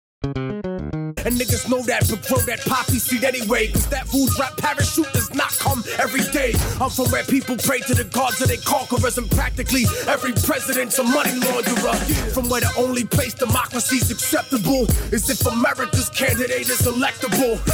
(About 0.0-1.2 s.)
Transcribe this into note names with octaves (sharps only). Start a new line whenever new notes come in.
C#3
C3
G#3
F#3
D2
D#3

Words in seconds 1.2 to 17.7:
And niggas know that, but grow that poppy seed anyway. Cause that food wrap parachute does not come every day. I'm from where people pray to the gods of their conquerors. And practically every president's a money launderer. From where the only place democracy's acceptable is if America's candidate is electable.